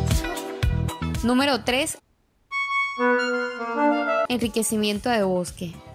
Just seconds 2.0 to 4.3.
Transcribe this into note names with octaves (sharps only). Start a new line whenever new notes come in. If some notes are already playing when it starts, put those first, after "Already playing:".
C#6
C#6
B3
F6
C6
A#3
D4
F5
E5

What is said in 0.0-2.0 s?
Número 3.